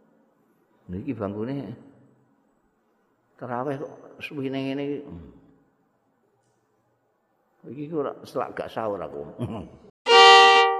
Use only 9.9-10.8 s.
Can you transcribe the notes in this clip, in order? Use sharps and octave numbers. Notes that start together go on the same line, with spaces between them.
G4 A#4